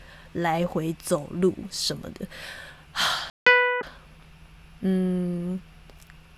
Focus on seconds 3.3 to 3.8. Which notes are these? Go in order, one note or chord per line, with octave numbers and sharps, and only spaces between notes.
B4